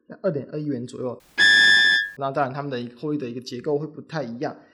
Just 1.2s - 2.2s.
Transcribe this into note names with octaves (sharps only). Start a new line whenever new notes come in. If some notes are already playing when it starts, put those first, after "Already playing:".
G#6 A6